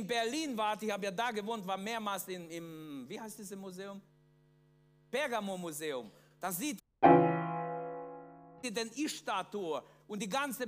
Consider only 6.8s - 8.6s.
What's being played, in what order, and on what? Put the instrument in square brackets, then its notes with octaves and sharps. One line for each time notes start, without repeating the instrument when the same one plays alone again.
[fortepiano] E3 C#4 F4 G5 G#5